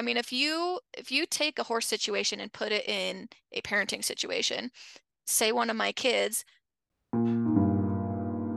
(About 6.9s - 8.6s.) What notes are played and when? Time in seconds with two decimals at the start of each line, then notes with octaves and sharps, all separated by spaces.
7.13 A#2
7.45 G#2
7.56 G2